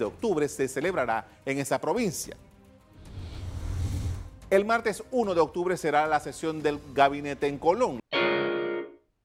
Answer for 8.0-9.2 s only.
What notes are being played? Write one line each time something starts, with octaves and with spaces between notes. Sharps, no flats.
D4 F4 G#4 A#4 C#5 D#5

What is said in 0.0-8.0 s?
octubre se celebrará en esa provincia. El martes 1 de octubre será la sesión del gabinete en Colón.